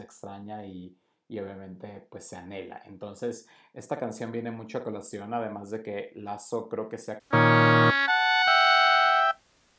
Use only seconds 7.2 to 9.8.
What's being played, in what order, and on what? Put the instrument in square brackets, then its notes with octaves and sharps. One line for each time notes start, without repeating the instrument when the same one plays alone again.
[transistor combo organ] A#2 D#3 C#5 [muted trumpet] C#4
[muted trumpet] F#5 [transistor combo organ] A5
[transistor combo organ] E5 G5